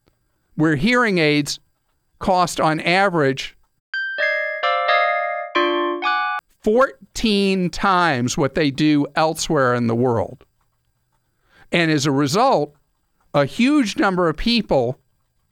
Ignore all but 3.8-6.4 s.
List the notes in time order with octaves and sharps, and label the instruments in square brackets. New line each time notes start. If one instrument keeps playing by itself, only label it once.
[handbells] G6
D5 D#5 G#6 C7
C5 D5 F5 D6 E6
D5 D#5 F5 D#6 G#6 C7
D4 F4 D5 C6 C#6 D7
F#5 G#5 D6 F#6